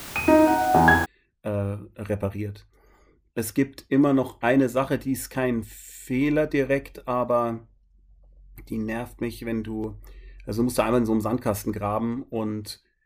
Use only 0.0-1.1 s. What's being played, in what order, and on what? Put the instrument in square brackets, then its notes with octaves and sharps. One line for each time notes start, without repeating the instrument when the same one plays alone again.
[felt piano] D#7
D#4
F#5
E2
G#6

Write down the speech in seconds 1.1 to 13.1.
äh, repariert. Es gibt immer noch eine Sache, die ist kein Fehler direkt, aber die nervt mich, wenn du, also musst du einmal in so einem Sandkasten graben und